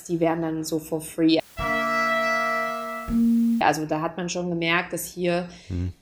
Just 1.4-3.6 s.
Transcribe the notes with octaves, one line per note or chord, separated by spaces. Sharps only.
D3 A#3 E5
A#3